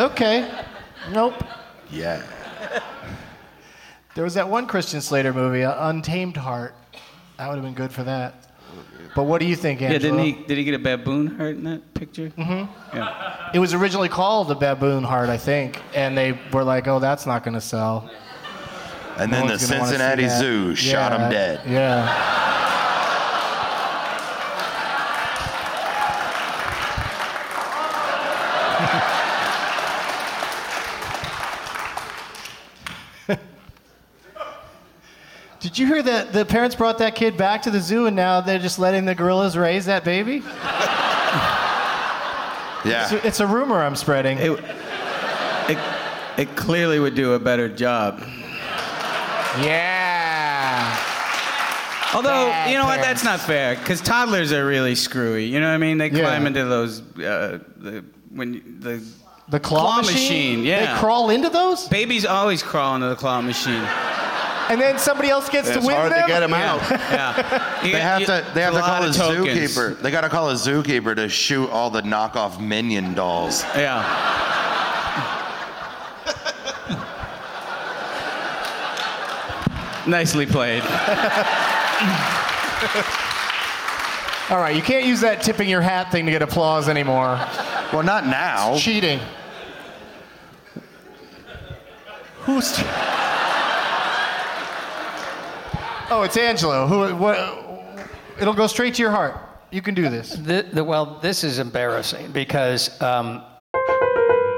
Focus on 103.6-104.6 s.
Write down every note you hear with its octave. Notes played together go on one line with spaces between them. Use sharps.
C5
C5
B4
A#4
B4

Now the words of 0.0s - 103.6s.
Okay. Nope. Yeah. There was that one Christian Slater movie, uh, Untamed Heart. That would have been good for that. But what do you think, Yeah, didn't he? Did he get a baboon heart in that picture? Mm-hmm. Yeah. It was originally called the Baboon Heart, I think, and they were like, "Oh, that's not going to sell." And No then the one's gonna wanna see Cincinnati that. Zoo shot him dead. Yeah. Did you hear that the parents brought that kid back to the zoo and now they're just letting the gorillas raise that baby? It's Yeah. a, it's a rumor I'm spreading. It, it, it clearly would do a better job. yeah. Although, Bad you know what? That's not fair because toddlers are really screwy. You know what I mean? They Yeah. climb into those uh, the when you- the The claw, Claw machine? machine, yeah. They crawl into those? babies always crawl into the claw machine. And then somebody else gets It's to win hard them? to get him out. Yeah. You They got- have you- to. They have to lot call a of tokens. zookeeper. They got to call a zookeeper to shoot all the knockoff minion dolls. Yeah. Nicely played. All right, you can't use that tipping your hat thing to get applause anymore. Well, not now. Cheating. Who's. Oh, it's Angelo. Who? What? It'll go straight to your heart. You can do this. The, the, well, this is embarrassing because um,